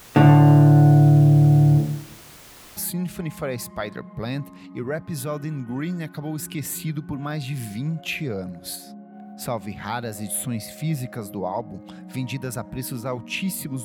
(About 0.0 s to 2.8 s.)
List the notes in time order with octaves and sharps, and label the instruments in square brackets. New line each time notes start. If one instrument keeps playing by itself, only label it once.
[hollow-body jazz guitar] D2 A2 D3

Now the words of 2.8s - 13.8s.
Symphony for a Spider Plant e Rhapsody in Green acabou esquecido por mais de 20 anos. Salve raras edições físicas do álbum, vendidas a preços altíssimos